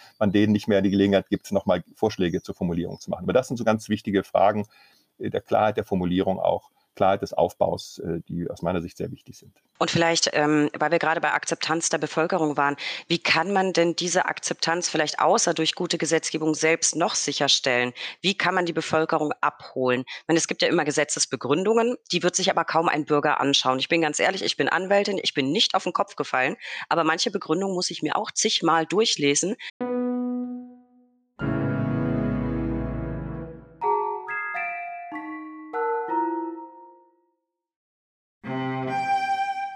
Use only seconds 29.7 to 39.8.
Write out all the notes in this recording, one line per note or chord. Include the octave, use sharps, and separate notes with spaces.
B3
A#1 A2 C#3 E3 G#3 B3 F6
F#4 G#4 F#5 A5 A#5
D#6 F6 G#6 B6 C7 E7
F5 F#5 A6 B6 D7 E7
D#4 C#6 B6
A#4 F#5 A5 E6 F#6
E4 F4 C5 A#5
C3
G5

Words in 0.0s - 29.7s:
man denen nicht mehr die Gelegenheit gibt, nochmal Vorschläge zur Formulierung zu machen. Aber das sind so ganz wichtige Fragen äh, der Klarheit der Formulierung auch. Klarheit des Aufbaus, äh, die aus meiner Sicht sehr wichtig sind. Und vielleicht, ähm, weil wir gerade bei Akzeptanz der Bevölkerung waren, wie kann man denn diese Akzeptanz vielleicht außer durch gute Gesetzgebung selbst noch sicherstellen? Wie kann man die Bevölkerung abholen? Meine, es gibt ja immer Gesetzesbegründungen, die wird sich aber kaum ein Bürger anschauen. Ich bin ganz ehrlich, ich bin Anwältin, ich bin nicht auf den Kopf gefallen, aber manche Begründung muss ich mir auch zigmal durchlesen,